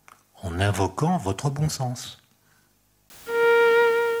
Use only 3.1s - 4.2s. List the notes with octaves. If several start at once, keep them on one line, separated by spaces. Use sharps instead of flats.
A#4